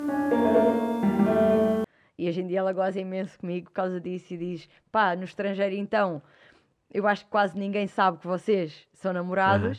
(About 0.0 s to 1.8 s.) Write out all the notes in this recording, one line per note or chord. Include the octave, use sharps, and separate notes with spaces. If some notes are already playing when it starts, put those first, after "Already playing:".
Already playing: D4
C#4
A#3
A3
A#3
G3
G3
A3
A3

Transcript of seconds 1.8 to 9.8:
E hoje em dia ela goza imenso comigo por causa disso e diz, pá, no estrangeiro então, eu acho que quase ninguém sabe que vocês são namorados.